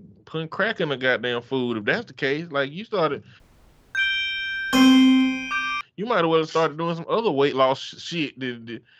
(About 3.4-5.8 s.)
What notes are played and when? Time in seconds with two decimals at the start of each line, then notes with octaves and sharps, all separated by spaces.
3.95 G6 D7 G7
4.73 C4 G6 C7 D#7 G7
5.51 D6 G6 D7 G7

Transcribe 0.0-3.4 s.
putting crack in the goddamn food. If that's the case, like you started,